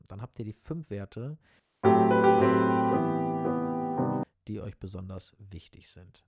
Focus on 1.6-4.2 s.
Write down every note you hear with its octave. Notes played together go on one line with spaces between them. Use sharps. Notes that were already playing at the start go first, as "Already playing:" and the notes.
A2 F#3 A3 C4 G4
B4
G4
A2 F#3 A3 C4
E3 B3
E3 B3
C3 D#3 G3 B3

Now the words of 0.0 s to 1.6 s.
Dann habt ihr die fünf Werte,